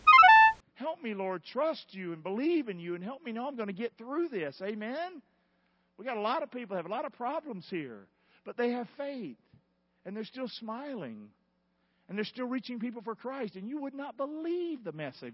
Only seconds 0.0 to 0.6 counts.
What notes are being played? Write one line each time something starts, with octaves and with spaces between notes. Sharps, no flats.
D#6
C6
E6
F#5
A5